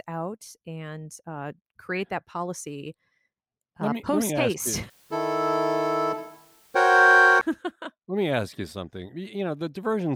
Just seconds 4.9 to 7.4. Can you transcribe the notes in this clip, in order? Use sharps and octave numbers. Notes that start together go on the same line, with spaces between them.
D#3 E4 A4
F#4 A#4 C5 C#5 F#5 G5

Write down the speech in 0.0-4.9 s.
out and uh, create that policy uh, post haste.